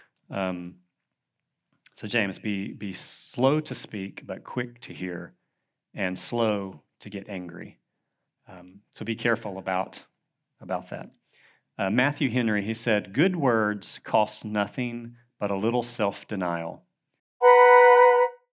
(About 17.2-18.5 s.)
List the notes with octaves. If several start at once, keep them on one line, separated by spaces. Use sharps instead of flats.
B4 F#5 A#5 B5